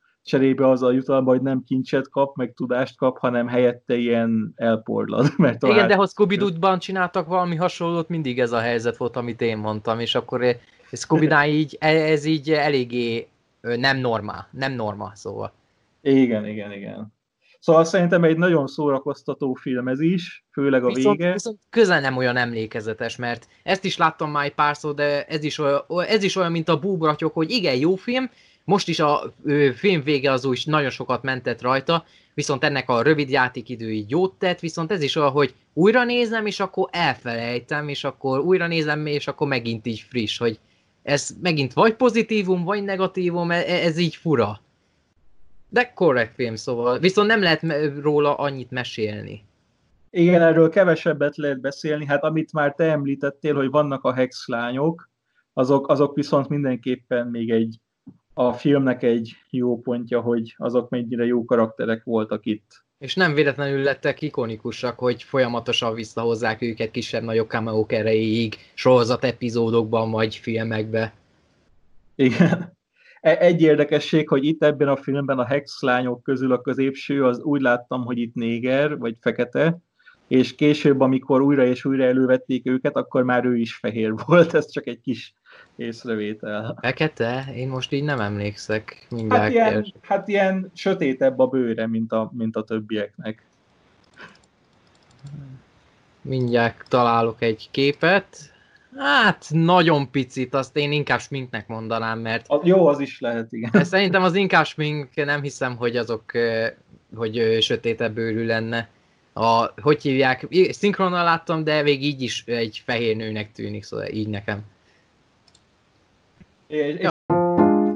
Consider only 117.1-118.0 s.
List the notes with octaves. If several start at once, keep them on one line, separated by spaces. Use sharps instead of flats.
F3
G#3 D4 F4